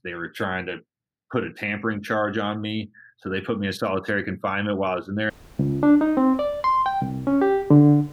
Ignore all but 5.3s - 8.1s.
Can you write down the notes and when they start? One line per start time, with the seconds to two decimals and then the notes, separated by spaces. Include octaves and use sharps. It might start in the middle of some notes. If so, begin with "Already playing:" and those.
5.59 C#2
5.83 D4
6.01 D#4
6.17 C4
6.39 D5
6.64 C6
6.86 G5
7.02 C2
7.27 C#4
7.41 G4
7.70 D3